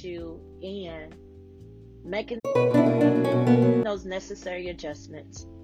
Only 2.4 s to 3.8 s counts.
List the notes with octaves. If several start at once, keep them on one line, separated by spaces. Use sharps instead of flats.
C#5
B2 B4
B2 D4
E4
A#3
F#3 D4
B2
C#4
B2
A#3 B3
F#3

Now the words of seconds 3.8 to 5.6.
those necessary adjustments